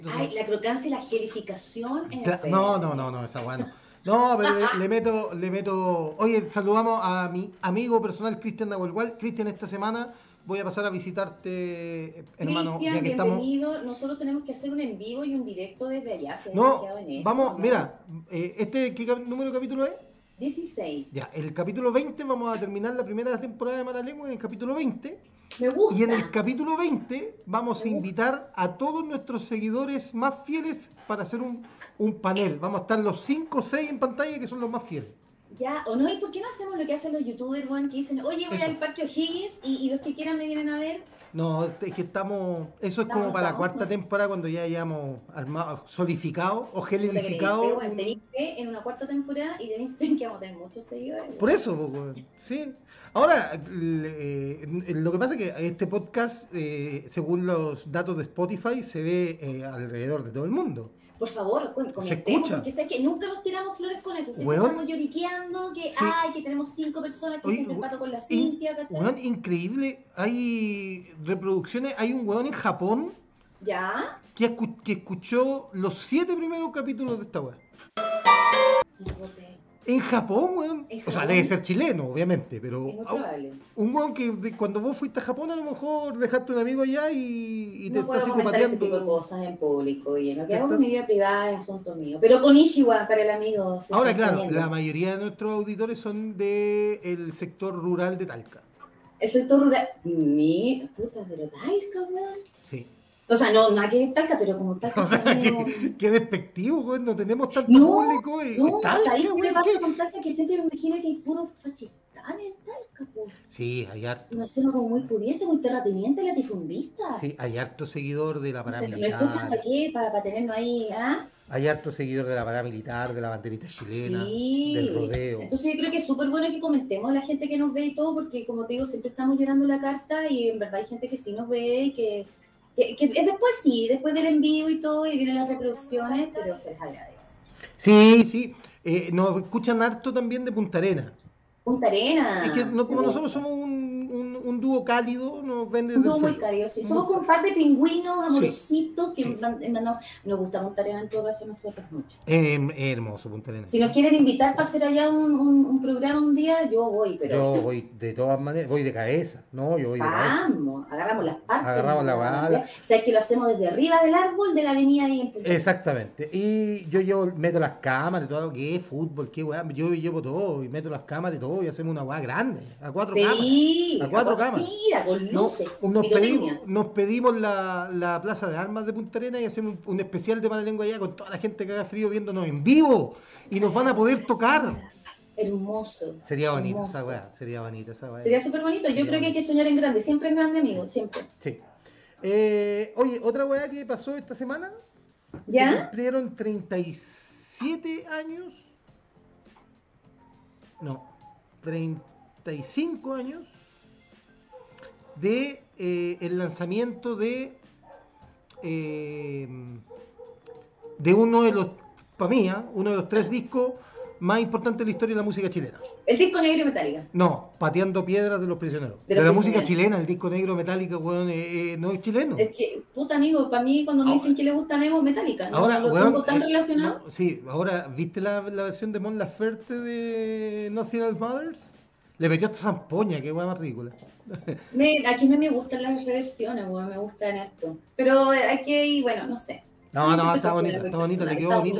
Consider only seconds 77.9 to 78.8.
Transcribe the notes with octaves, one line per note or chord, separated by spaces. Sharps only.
E5
B4 A#5 D6
C5 C#5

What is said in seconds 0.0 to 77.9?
Entonces- Ay, la crocancia y la gelificación pebre. no, no, no, no, esa bueno. No, pero le, le meto, le meto. Oye, saludamos a mi amigo personal Cristian Nahuelgual. Cristian, esta semana voy a pasar a visitarte, hermano, Cristian, que estamos. bienvenido. Nosotros tenemos que hacer un en vivo y un directo desde allá. ¿se No, en eso, vamos, ¿no? mira, eh, este ¿qué número de capítulo es? 16. Ya, el capítulo 20 vamos a terminar la primera temporada de Mala Lengua en el capítulo 20. Me gusta. Y en el capítulo 20 vamos a invitar a todos nuestros seguidores más fieles para hacer un, un panel. Vamos a estar los 5 o 6 en pantalla que son los más fieles. Ya, o no, ¿y por qué no hacemos lo que hacen los youtubers, Juan? Que dicen, oye, voy Eso. al Parque O'Higgins y, y los que quieran me vienen a ver. No, es que estamos. Eso es como para la cuarta temporada cuando ya hayamos armado, solidificado o gelificado. tenéis fe, weón, tenéis fe en una cuarta temporada y tenéis fe en que vamos a tener muchos seguidores. Por eso, sí. Ahora, eh, lo que pasa es que este podcast, eh, según los datos de Spotify, se ve eh, alrededor de todo el mundo. Por favor, comentemos, porque sé que nunca nos tiramos flores con eso. Siempre Weón. estamos lloriqueando que, Sí. ay, que tenemos cinco personas que Oye, we- empato con la in- Cintia, ¿cachai? Weón, increíble. Hay reproducciones. Hay un weón en Japón ¿Ya? que, escu- que escuchó los siete primeros capítulos de esta